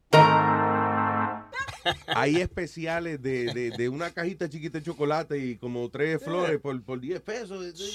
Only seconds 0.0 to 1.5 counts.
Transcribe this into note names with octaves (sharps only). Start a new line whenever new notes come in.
G#2 D#3 A3 C4 A#4 A#5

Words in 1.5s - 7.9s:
hay especiales de, de, de una cajita chiquita de chocolate y como tres flores por, por 10 pesos.